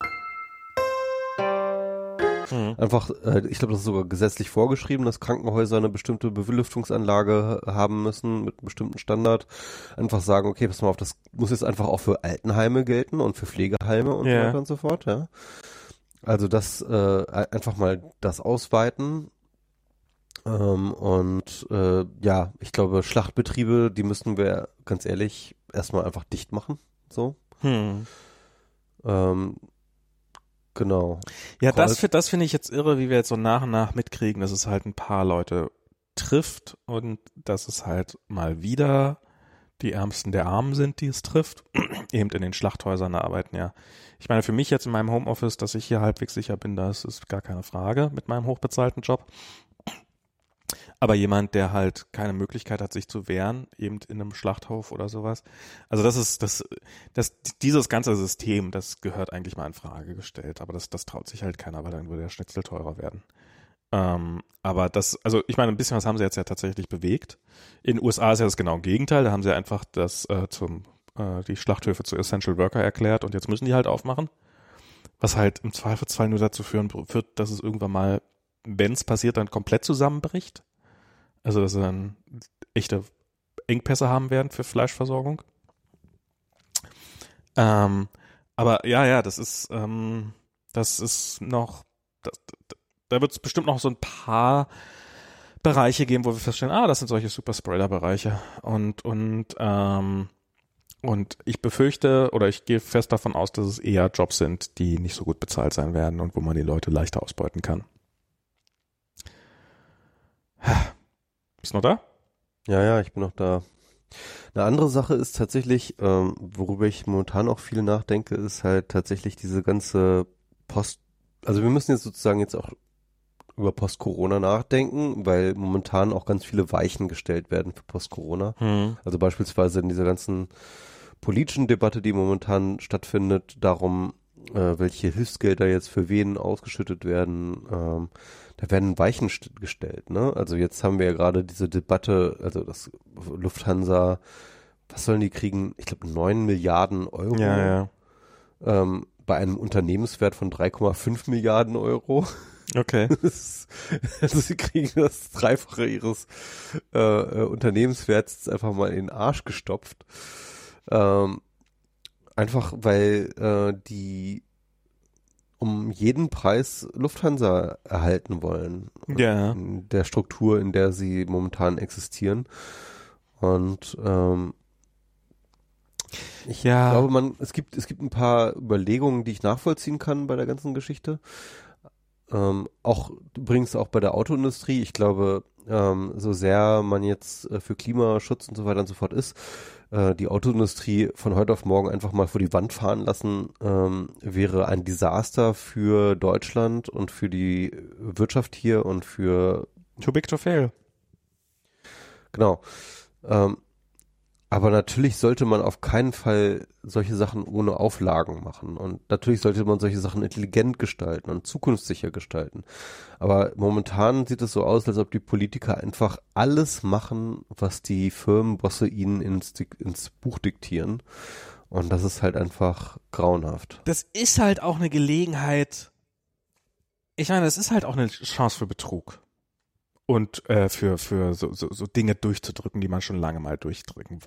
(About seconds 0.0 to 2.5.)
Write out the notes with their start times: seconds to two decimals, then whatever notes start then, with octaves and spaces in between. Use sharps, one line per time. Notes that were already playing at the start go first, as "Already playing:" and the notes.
0.01 E6 C7
0.77 C5
1.38 G3 D5
2.19 F3 G#4 G#6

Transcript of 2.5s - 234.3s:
Mhm. Einfach, äh, ich glaube, das ist sogar gesetzlich vorgeschrieben, dass Krankenhäuser eine bestimmte Belüftungsanlage haben müssen mit einem bestimmten Standard. Einfach sagen, okay, pass mal auf, das muss jetzt einfach auch für Altenheime gelten und für Pflegeheime und Ja. so weiter und so fort, ja. Also das äh, einfach mal das ausweiten. Ähm, und äh, ja, ich glaube, Schlachtbetriebe, die müssen wir ganz ehrlich erstmal einfach dicht machen. So. hm. Ähm, genau. Ja, das, Kreuz- fi- das finde ich jetzt irre, wie wir jetzt so nach und nach mitkriegen, dass es halt ein paar Leute trifft und dass es halt mal wieder die Ärmsten der Armen sind, die es trifft, eben in den Schlachthäusern arbeiten, ja. Ich meine, für mich jetzt in meinem Homeoffice, dass ich hier halbwegs sicher bin, das ist gar keine Frage mit meinem hochbezahlten Job. Aber jemand, der halt keine Möglichkeit hat, sich zu wehren, eben in einem Schlachthof oder sowas. Also das ist, das, das, dieses ganze System, das gehört eigentlich mal in Frage gestellt. Aber das, das traut sich halt keiner, weil dann würde der Schnitzel teurer werden. Ähm, aber das, also ich meine, ein bisschen was haben sie jetzt ja tatsächlich bewegt. In den USA ist ja das genau im Gegenteil. Da haben sie einfach das äh, zum äh, die Schlachthöfe zu Essential Worker erklärt und jetzt müssen die halt aufmachen. Was halt im Zweifelsfall nur dazu führen wird, dass es irgendwann mal, wenn es passiert, dann komplett zusammenbricht. Also dass sie dann echte Engpässe haben werden für Fleischversorgung. Ähm, aber ja, ja, das ist, ähm, das ist noch, das, da wird es bestimmt noch so ein paar Bereiche geben, wo wir feststellen, ah, das sind solche Super-Spreader-Bereiche. Und, und, ähm, und ich befürchte oder ich gehe fest davon aus, dass es eher Jobs sind, die nicht so gut bezahlt sein werden und wo man die Leute leichter ausbeuten kann. Bist du noch da? Ja, ja, ich bin noch da. Eine andere Sache ist tatsächlich, ähm, worüber ich momentan auch viel nachdenke, ist halt tatsächlich diese ganze Post. Also wir müssen jetzt sozusagen jetzt auch über Post-Corona nachdenken, weil momentan auch ganz viele Weichen gestellt werden für Post-Corona. Hm. Also beispielsweise in dieser ganzen politischen Debatte, die momentan stattfindet, darum, äh, welche Hilfsgelder jetzt für wen ausgeschüttet werden. Ähm, da werden Weichen gestellt. Ne? Also jetzt haben wir ja gerade diese Debatte, also das Lufthansa, was sollen die kriegen? Ich glaube neun Milliarden Euro. Ja, ja. Ähm, bei einem Unternehmenswert von 3,5 Milliarden Euro. Okay. also sie kriegen das Dreifache ihres äh, äh, Unternehmenswerts einfach mal in den Arsch gestopft. Ähm, einfach weil äh, die um jeden Preis Lufthansa erhalten wollen. Ja. In der Struktur, in der sie momentan existieren. Und ähm, ich Ja. glaube, man, es gibt, es gibt ein paar Überlegungen, die ich nachvollziehen kann bei der ganzen Geschichte. Ähm, auch übrigens auch bei der Autoindustrie. Ich glaube, ähm, so sehr man jetzt äh, für Klimaschutz und so weiter und so fort ist, äh, die Autoindustrie von heute auf morgen einfach mal vor die Wand fahren lassen, ähm, wäre ein Desaster für Deutschland und für die Wirtschaft hier und für Too big to fail. Genau. Ähm, aber natürlich sollte man auf keinen Fall solche Sachen ohne Auflagen machen. Und natürlich sollte man solche Sachen intelligent gestalten und zukunftssicher gestalten. Aber momentan sieht es so aus, als ob die Politiker einfach alles machen, was die Firmenbosse ihnen ins, ins Buch diktieren. Und das ist halt einfach grauenhaft. Das ist halt auch eine Gelegenheit. Ich meine, das ist halt auch eine Chance für Betrug. Und äh, für, für so, so, so Dinge durchzudrücken, die man schon lange mal durchdrücken